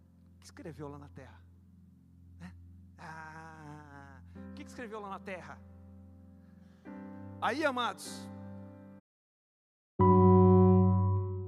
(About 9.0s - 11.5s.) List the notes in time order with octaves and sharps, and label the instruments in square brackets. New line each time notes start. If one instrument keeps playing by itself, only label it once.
[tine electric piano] G2 B5 [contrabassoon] F#3